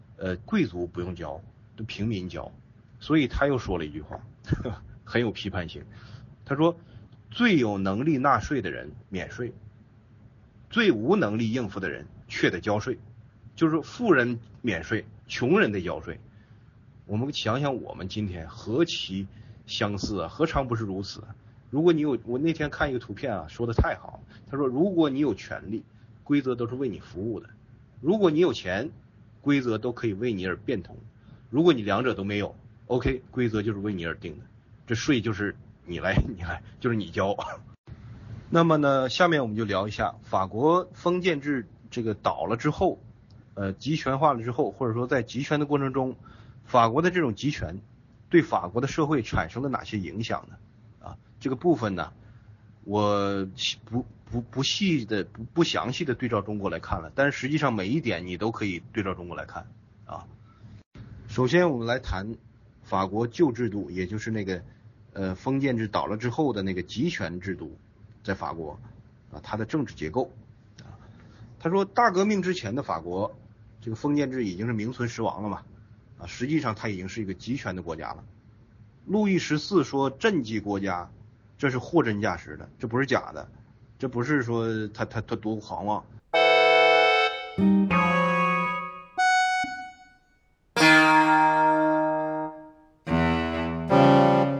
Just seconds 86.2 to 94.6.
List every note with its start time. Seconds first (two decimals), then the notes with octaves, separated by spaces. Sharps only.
86.34 E3 A4 C5 F#5
87.58 G3 D#4
87.91 F3 F#3 C#5 G#5 B5 D#6 C#7 D#7
89.18 F#5
90.76 D#3 A#3
93.08 E2 E3
93.89 C#3 F3 G3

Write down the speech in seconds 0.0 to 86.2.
呃贵族不用交，都平民交，所以他又说了一句话。呵很有批判性，他说：“最有能力纳税的人免税，最无能力应付的人却得交税，就是富人免税，穷人得交税。我们想想，我们今天何其相似啊！何尝不是如此？如果你有，我那天看一个图片啊，说的太好了。他说，如果你有权利，规则都是为你服务的；如果你有钱，规则都可以为你而变通；如果你两者都没有，OK，规则就是为你而定的。” 这税就是你来， 你来，就是你交。那么呢，下面我们就聊一下法国封建制这个倒了之后，呃，集权化了之后，或者说在集权的过程中，法国的这种集权对法国的社会产生了哪些影响呢？这个部分呢，我不不不细的不不详细的对照中国来看了，但是实际上每一点你都可以对照中国来看啊。首先，我们来谈法国旧制度，也就是那个。呃，封建制倒了之后的那个集权制度，在法国啊，它的政治结构啊，他说大革命之前的法国，这个封建制已经是名存实亡了嘛啊，实际上它已经是一个集权的国家了。路易十四说政绩国家，这是货真价实的，这不是假的，这不是说他他他多狂妄，